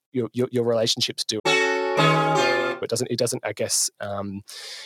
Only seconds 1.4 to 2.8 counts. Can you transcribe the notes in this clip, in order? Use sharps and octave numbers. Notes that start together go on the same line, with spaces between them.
C#4 F#4 A4
D#3 G#3 C#4
B2 F4 G4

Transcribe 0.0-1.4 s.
your, your, your relationships do.